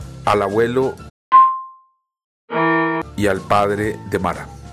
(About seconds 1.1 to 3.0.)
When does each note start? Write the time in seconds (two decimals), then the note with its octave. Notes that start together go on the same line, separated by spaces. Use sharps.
1.32 C6
2.51 E3 A#4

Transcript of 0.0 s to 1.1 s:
al abuelo